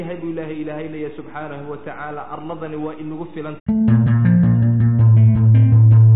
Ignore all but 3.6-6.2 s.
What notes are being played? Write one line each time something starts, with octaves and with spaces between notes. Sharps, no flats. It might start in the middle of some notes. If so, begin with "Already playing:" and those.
A3
A#2
A#2
F3
A#2
A#2
A#2
A2
A3
A2
C4
A2
A2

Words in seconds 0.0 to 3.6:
yahay buu ilaahay ilaahay leeyahay subxaanahu wa tacaala. Arladani waa inagu filan